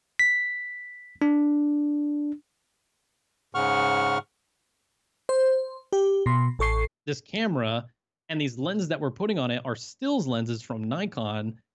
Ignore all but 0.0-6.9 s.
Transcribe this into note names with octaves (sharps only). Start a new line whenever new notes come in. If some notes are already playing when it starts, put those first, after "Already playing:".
B6
D4
G#2 C#3 F#5 C#6 F6
C5
G4
B2 C6
A1 A4 C#6 C7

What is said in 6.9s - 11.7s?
this camera and these lenses that we're putting on it are stills lenses from Nikon.